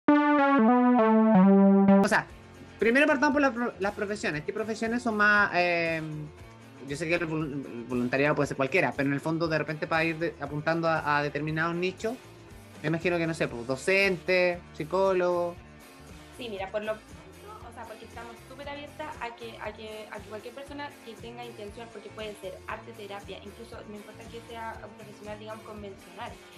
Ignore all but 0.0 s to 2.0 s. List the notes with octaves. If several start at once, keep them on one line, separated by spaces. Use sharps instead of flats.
D4
C#4
A3
B3
A3
F#3
G3
G3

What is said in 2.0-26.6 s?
O sea, Primero partamos por las profesiones. ¿Qué profesiones son más... Eh, yo sé que el voluntariado puede ser cualquiera, pero en el fondo de repente para ir apuntando a, determinados nichos, me imagino que no sé, pues docente, psicólogo. Sí, mira, por lo o sea, porque estamos súper abiertas a que, a, que, a que cualquier persona que tenga intención, porque puede ser arte, terapia, incluso no importa que sea un profesional, digamos, convencional.